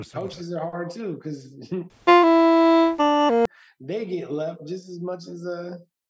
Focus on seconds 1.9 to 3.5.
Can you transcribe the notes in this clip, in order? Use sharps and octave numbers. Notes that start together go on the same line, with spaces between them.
F4
E4
D4
A#3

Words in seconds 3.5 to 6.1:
they get left just as much as uh